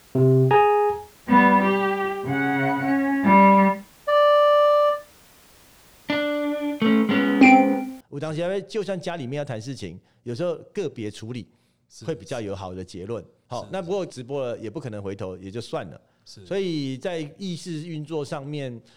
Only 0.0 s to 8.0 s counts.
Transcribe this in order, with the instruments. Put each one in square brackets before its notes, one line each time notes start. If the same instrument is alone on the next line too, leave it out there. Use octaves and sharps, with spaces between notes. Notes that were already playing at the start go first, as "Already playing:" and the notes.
[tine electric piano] C3
G#4 G#5 A#5
[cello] G3 B3
G4
C#3 F#5
C#4
G3
[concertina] D5
[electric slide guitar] D4
A3 C#4
G#3 B3 C#4
[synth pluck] C4 D7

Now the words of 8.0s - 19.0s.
我当时就算家里面要谈事情，有时候个别处理会比较有好的结论。好，那不过直播了也不可能回头，也就算了。所以在议事运作上面，